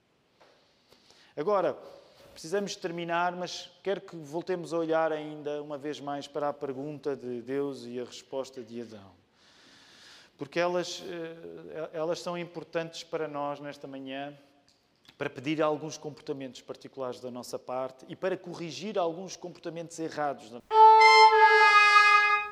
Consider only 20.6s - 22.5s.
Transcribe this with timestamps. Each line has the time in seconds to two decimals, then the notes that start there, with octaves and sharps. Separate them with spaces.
20.71 A4
21.00 C6
21.33 G#4
21.63 D#6